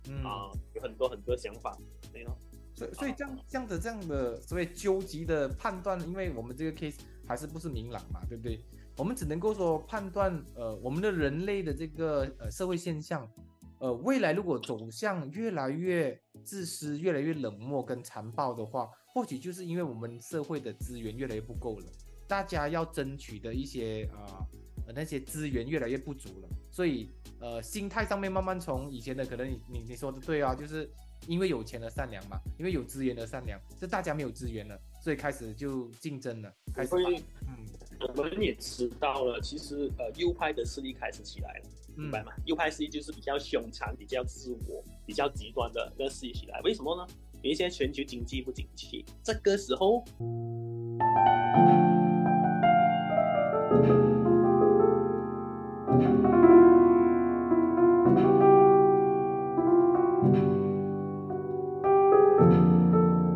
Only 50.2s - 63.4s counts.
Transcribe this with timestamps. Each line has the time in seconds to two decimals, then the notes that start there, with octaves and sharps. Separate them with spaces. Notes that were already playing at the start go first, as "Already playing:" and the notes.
Already playing: A#2
51.00 A5
51.16 G5
51.26 F#5
51.54 D3 F3 A3 G5
52.26 G5
52.44 F#5
52.63 F5
53.10 D#5
53.17 E5
53.35 D5
53.53 A4
53.71 E2 C3 D#3 F#3 A3 G#4
53.90 G#4
54.25 F4
54.43 G4
54.61 G#4
54.79 A4
55.87 E2 B2 G#3 C#4 G4
56.05 F#4
56.24 F#4
56.33 F4
56.43 E4
56.51 F4
57.51 E4
57.77 F4
58.05 C#3 E3 G3 B3 F#4
58.16 F#4
58.23 G4
58.41 G4
58.59 F#4
59.57 E4
59.67 F4
59.95 F#4
60.22 G2 D3 G3 B3
61.30 F#4
61.84 G4
62.12 G#4
62.38 F2 D3 F3 A#3 A4
62.93 A4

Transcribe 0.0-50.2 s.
啊，有很多很多想法，对咯。所以所以这样这样的这样的所谓纠集的判断，因为我们这个 case 还是不是明朗嘛，对不对？我们只能够说判断，呃，我们的人类的这个呃社会现象。呃，未来如果走向越来越自私、越来越冷漠跟残暴的话，或许就是因为我们社会的资源越来越不够了，大家要争取的一些啊那些资源越来越不足了，所以呃心态上面慢慢从以前的可能你你你说的对啊，就是因为有钱而善良嘛，因为有资源而善良，这大家没有资源了。最开始就竞争了，开始嗯，我们也知道了，其实呃右派的势力开始起来了，明白吗？右派势力就是比较凶残、比较自我、比较极端的那势力起来，为什么呢？因为现在全球经济不景气，这个时候，